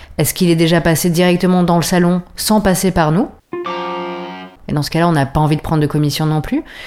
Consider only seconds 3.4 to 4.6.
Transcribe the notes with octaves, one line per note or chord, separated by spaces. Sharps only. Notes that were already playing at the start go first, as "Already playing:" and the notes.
F4
F#2 F3 A#5 D6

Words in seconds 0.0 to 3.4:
Est-ce qu'il est déjà passé directement dans le salon sans passer par nous?